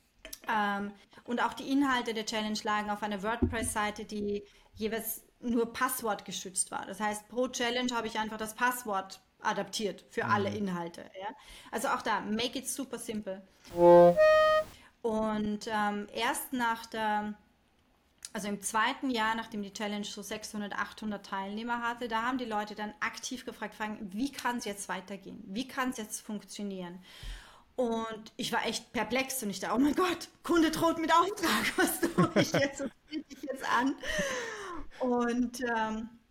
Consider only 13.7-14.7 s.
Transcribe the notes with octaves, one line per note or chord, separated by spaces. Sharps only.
F3
D#5